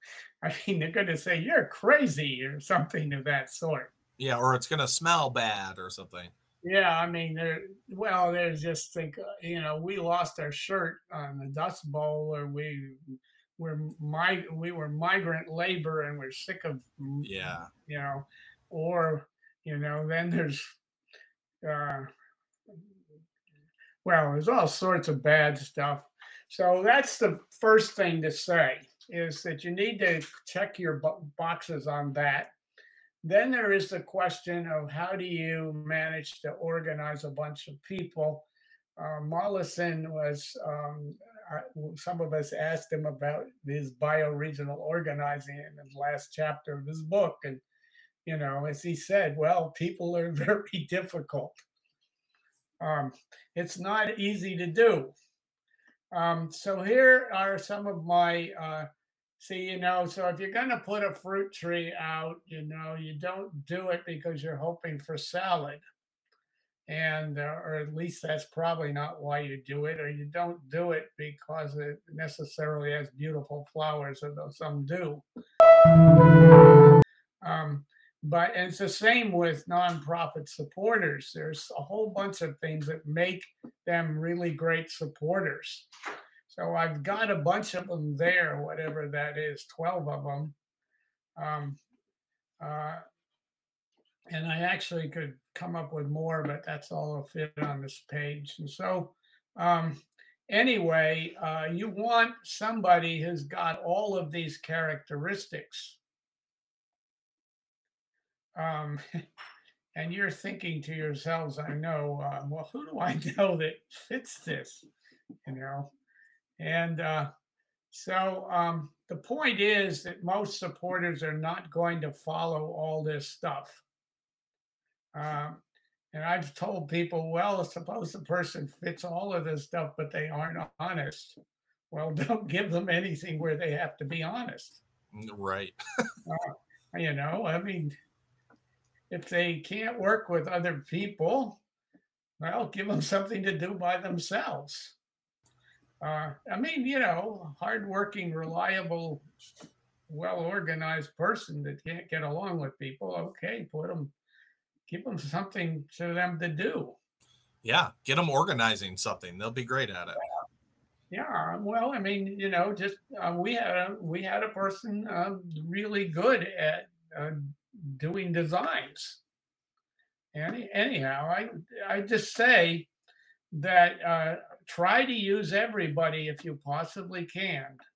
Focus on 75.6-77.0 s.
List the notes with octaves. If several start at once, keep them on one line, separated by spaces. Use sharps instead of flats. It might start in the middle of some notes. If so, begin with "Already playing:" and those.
Already playing: E5
E3
E3
D3
E3 B4
E3
E3
C#3 A4